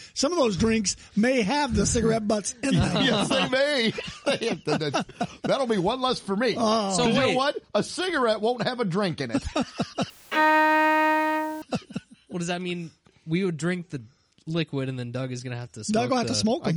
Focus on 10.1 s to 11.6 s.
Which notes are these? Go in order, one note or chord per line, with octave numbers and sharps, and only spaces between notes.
D#4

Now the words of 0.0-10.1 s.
Some of those drinks may have the cigarette butts in them. yes, they may. That'll be one less for me. So 'Cause you know wait. what? A cigarette won't have a drink in it.